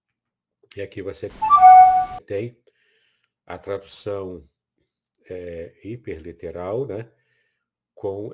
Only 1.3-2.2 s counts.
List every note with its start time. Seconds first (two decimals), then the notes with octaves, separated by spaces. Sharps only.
1.41 A5
1.49 D6
1.57 F#5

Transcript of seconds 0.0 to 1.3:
E aqui você